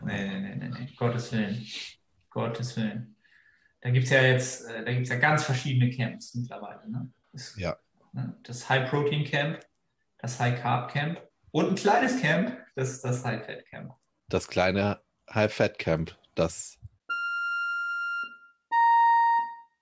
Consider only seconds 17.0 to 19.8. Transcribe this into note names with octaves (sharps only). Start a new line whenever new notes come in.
F6
A#5